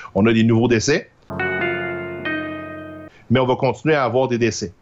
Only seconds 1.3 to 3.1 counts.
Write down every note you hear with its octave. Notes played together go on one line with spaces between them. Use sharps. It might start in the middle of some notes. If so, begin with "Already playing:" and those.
Already playing: F#2 C#3 F3 A3
F#4 F#5
F4 F5
D#4 D#5